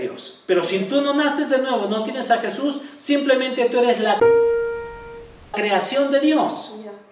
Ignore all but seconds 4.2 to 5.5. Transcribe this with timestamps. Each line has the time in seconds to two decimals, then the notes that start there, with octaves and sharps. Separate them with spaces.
4.21 A#4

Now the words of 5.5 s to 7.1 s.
creación de Dios.